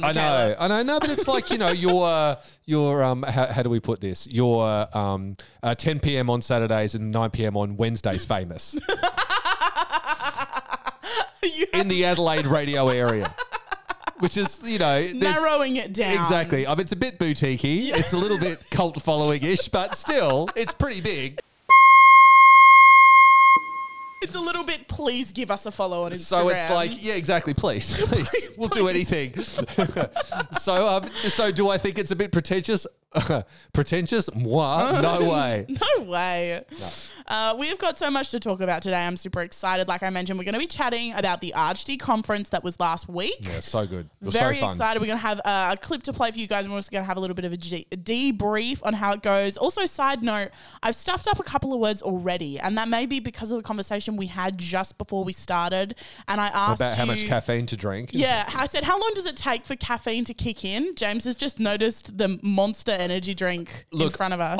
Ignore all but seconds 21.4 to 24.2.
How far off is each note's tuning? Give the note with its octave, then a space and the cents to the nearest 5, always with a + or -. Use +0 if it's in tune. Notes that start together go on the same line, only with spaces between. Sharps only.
C6 +40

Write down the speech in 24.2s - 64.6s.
It's a little bit. Please give us a follow on Instagram. So it's like, yeah, exactly. Please, please, we'll do anything. so, um, so do I think it's a bit pretentious? pretentious? Moi? No way. No way. Uh, we've got so much to talk about today. I'm super excited. Like I mentioned, we're going to be chatting about the ArchD conference that was last week. Yeah, so good. Very so fun. excited. We're going to have uh, a clip to play for you guys, and we're also going to have a little bit of a, G- a debrief on how it goes. Also, side note, I've stuffed up a couple of words already, and that may be because of the conversation we had just before we started. And I asked About how you- much caffeine to drink. Yeah, I said, how long does it take for caffeine to kick in? James has just noticed the monster energy drink Look, in front of us.